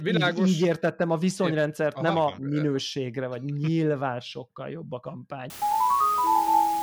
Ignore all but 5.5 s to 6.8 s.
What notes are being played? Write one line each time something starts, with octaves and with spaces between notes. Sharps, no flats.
G#5
A5
B5
C#6
G#4 D#6
B5
E4 A5
G#5
E4 A5
G#5